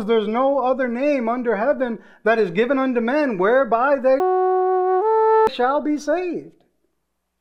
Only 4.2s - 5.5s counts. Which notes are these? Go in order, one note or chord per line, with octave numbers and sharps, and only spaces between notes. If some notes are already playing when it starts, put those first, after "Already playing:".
Already playing: F#4
A4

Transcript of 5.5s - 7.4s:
shall be saved.